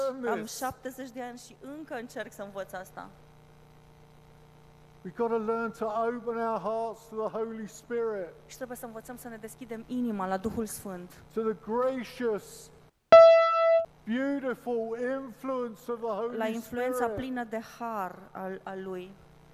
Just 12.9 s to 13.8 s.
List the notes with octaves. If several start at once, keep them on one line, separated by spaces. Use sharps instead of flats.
E5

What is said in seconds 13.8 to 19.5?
beautiful influence of the Holy la influența Spirit. plină de har al, al Lui